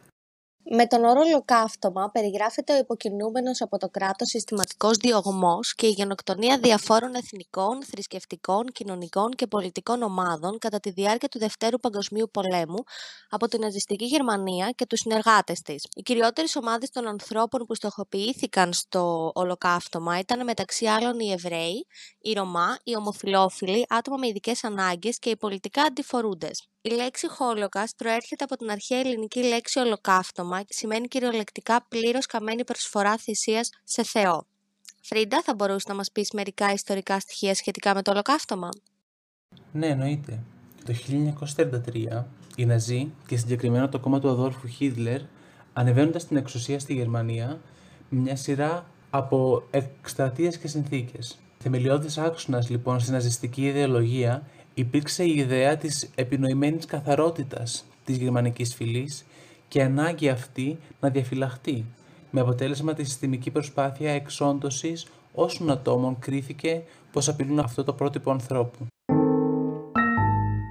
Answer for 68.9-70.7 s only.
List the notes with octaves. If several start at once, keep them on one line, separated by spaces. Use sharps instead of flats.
D#3 C4 A4
A#3 E6 A#6
G#1 G#2 A5